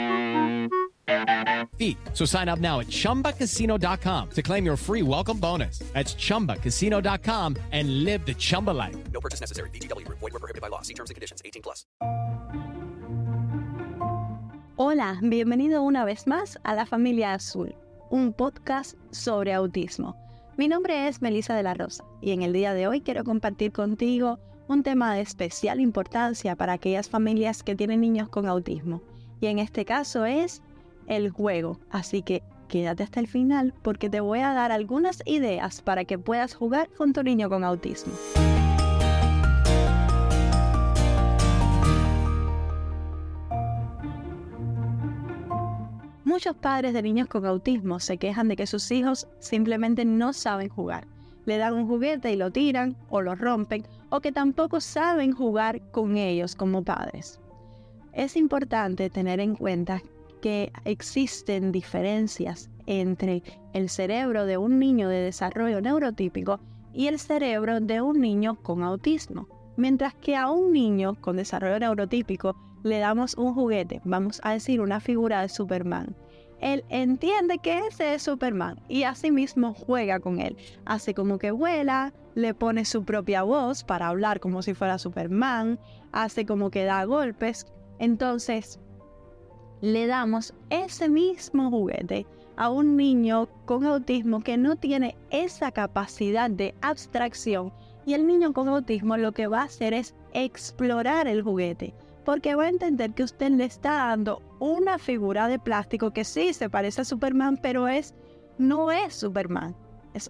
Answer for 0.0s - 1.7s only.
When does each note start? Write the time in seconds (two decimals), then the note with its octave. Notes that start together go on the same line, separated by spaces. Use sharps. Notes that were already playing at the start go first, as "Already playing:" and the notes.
Already playing: A#2
0.09 F#4
0.34 D#4
0.72 F#4
1.09 A2 D#5
1.28 A2 G5
1.47 A#2 A5